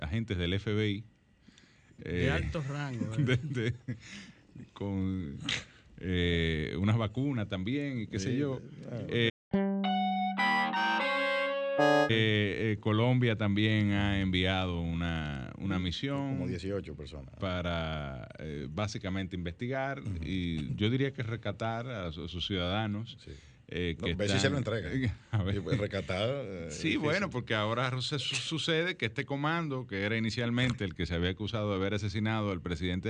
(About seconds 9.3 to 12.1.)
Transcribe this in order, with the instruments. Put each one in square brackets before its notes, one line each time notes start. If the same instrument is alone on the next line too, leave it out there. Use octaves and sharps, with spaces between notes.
[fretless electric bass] G3
[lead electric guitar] F#5
[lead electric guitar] D#2 G5 [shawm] B5
[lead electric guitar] A2 A#5 [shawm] G5
[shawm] C5 [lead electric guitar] C#5 G#5
[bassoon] D3 [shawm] G#4